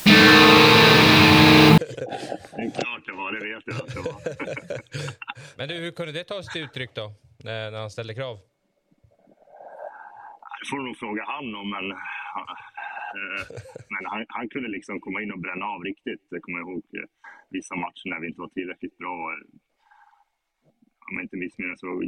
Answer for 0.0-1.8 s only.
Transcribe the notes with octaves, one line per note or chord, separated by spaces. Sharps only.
D#3 A3